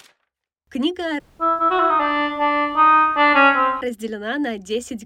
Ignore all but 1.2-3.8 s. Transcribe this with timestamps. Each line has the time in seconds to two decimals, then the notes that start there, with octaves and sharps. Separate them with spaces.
1.41 E4
1.60 E4
1.71 F#4
1.80 E4
1.90 D#4
2.00 D4
2.39 D4
2.77 D#4
3.17 D4
3.35 C#4
3.56 C4